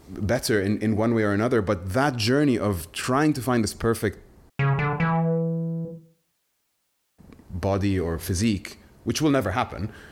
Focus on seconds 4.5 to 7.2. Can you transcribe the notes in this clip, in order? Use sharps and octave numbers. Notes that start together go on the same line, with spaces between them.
C#3
D3
E3